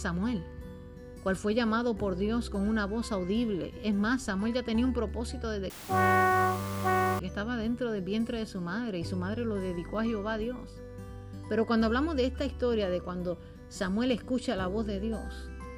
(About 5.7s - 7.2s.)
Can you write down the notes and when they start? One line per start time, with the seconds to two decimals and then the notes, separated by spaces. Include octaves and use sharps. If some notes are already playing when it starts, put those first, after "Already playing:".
5.89 G2 F#4
6.36 G2
6.84 F#4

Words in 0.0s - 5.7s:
Samuel, cual fue llamado por Dios con una voz audible. Es más, Samuel ya tenía un propósito desde